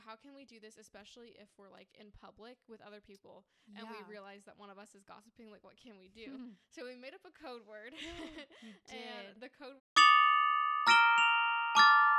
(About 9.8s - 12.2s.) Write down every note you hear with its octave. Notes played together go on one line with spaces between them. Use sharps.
D6 D#6 A6 C#7 F7 F#7
A#5 F6 A#6 D7 E7 G7
F7
A5 D6 F6 A6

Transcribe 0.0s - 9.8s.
how can we do this especially if we're like in public with other people and we Yeah. realize that one of us is gossiping like what can we do? So we made up a code word. And the code